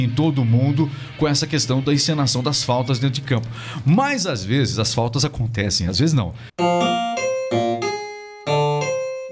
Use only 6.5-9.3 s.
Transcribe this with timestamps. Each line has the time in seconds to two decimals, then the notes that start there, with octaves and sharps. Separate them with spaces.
6.59 F3
6.81 A#3
7.17 C5
7.51 A#2
7.82 G#4
8.47 D3
8.81 C5